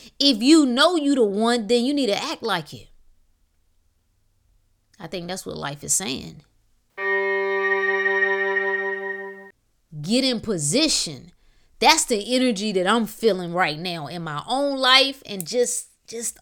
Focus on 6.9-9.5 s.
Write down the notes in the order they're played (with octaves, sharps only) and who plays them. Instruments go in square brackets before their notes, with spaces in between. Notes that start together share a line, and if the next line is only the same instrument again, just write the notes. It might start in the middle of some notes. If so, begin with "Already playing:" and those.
[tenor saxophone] G3 [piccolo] A#6